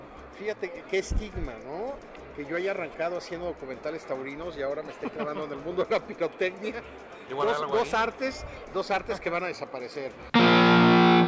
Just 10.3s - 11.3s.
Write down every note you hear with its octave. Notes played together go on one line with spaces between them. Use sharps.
F3 A#3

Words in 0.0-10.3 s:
Fíjate qué estigma, ¿no? Que yo haya arrancado haciendo documentales taurinos y ahora me esté clavando en el mundo de la pirotecnia. Dos, dos artes, dos artes que van a desaparecer.